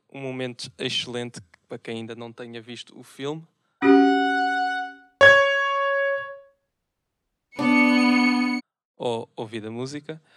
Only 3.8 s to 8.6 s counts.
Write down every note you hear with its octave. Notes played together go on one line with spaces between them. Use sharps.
C#4 F#4 G4 F#5
C#5 G#6
B3 D4 C#7